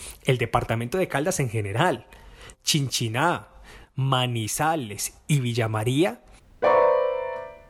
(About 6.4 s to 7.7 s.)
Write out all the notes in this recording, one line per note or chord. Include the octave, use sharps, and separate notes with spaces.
B4 C5 D5 E5 A#5 C#6